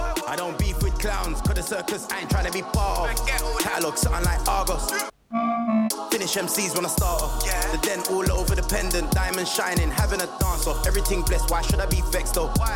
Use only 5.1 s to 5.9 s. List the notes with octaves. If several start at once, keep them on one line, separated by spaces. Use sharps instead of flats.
A#3
A3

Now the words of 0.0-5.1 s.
I don't beef with clowns, cause the circus I ain't trying to be part of. Catalog something like Argos.